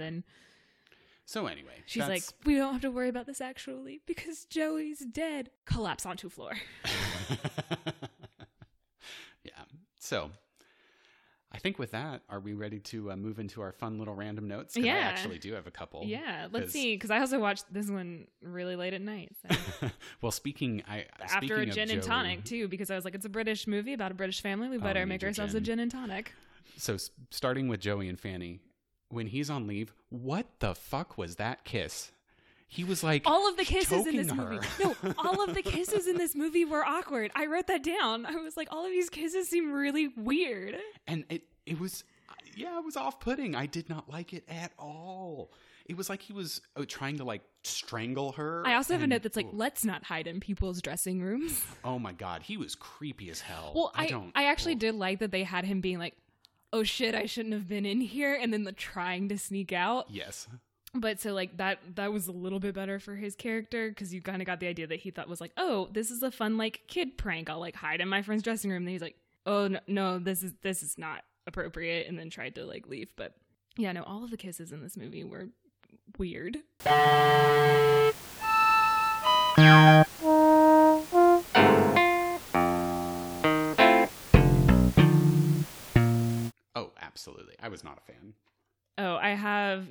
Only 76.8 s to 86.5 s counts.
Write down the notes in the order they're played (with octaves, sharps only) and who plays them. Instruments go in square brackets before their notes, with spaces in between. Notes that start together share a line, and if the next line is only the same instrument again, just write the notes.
[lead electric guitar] A4 F#5
[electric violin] A5 E6
D#5 B5
[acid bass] D#3 [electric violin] G5 G#6
[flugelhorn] D#4
F4
[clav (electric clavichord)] G1 G#2 C3 A3 A#4 F#5
F4
F2
D#3
A3 C4 E4 F4
[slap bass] F1 D3
B1
D3 D#3 F3
A#2